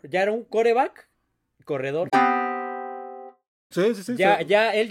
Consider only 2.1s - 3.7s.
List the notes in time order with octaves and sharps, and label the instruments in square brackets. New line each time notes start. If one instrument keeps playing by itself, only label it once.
[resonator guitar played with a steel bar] B3 C4 G4 G5